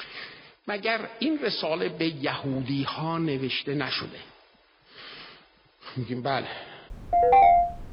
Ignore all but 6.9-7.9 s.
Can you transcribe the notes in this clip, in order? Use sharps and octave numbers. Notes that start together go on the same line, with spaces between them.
F5
B4
G5
F5